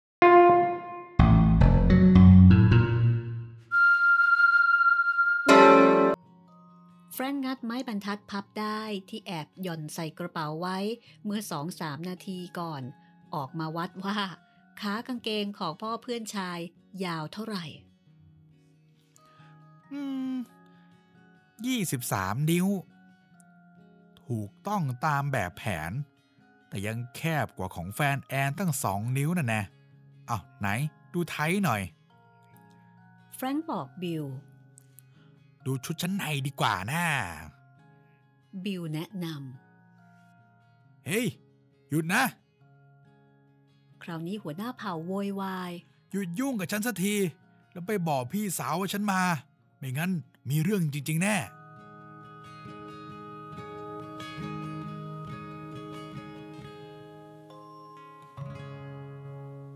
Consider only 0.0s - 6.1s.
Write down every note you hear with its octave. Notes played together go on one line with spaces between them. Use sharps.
F4
A1
F1
F#3
F#2
A2
A#2
F6
F3 G3 A3 C#4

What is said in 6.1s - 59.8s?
แฟรงค์งัดไม้บรรทัดพับได้ที่แอบหย่อนใส่กระเป๋าไว้เมื่อสองสามนาทีก่อนออกมาวัดว่าขากางเกงของพ่อเพื่อนชายยาวเท่าไหร่อืมยี่สิบสามนิ้วถูกต้องตามแบบแผนแต่ยังแคบกว่าของแฟนแอนตั้งสองนิ้วน่ะแน่อ้าวไหนดูไทยหน่อยแฟรงค์บอกบิลดูชุดชั้นในดีกว่านะบิลแนะนเฮ้ยหยุดนะคราวนี้หัวหน้าเผ่าโวยวายหยุดยุ่งกับฉันสักทีแล้วไปบอกพี่สาวว่าฉันมาไม่งั้นมีเรื่องจริง ๆ แน่